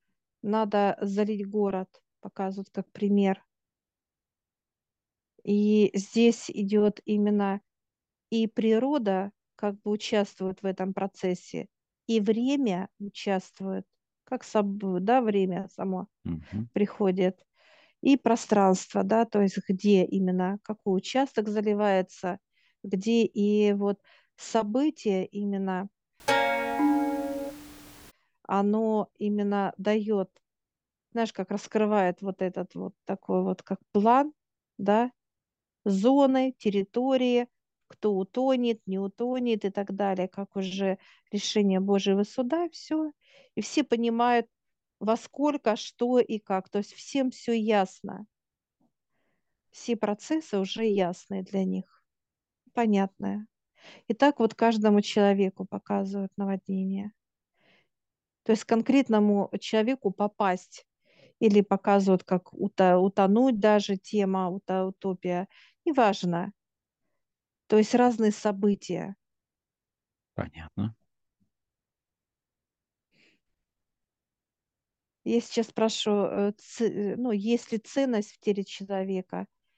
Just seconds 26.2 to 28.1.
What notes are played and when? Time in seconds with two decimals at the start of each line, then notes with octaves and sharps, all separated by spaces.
26.28 A#3 C#4
26.79 D4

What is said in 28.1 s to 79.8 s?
оно именно дает, знаешь, как раскрывает вот этот вот такой вот как план, да, зоны, территории, кто утонет, не утонет и так далее, как уже решение Божьего суда, все. И все понимают, во сколько, что и как. То есть всем все ясно. Все процессы уже ясные для них, понятные. И так вот каждому человеку показывают наводнение. То есть конкретному человеку попасть или показывают, как утонуть даже тема, утопия, неважно. То есть разные события. Понятно. Я сейчас спрошу, э, э, ну, есть ли ценность в теле человека?